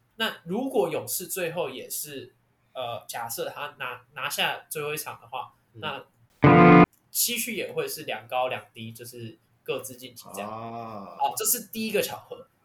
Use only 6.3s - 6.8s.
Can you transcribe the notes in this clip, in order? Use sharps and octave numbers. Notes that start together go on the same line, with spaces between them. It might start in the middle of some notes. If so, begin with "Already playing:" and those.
D3 F3 B3 F4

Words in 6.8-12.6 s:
西区也会是两高两低，就是各自晋级这样。啊、哦，这是第一个巧合。